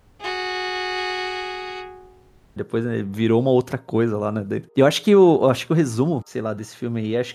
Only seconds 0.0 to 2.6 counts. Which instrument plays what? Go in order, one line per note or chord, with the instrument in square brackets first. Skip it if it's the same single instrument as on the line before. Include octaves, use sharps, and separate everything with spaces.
[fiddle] F#4 G#4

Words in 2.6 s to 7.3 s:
Depois né, virou uma outra coisa lá, né? E eu acho que o, acho que o resumo, sei lá, desse filme aí, acho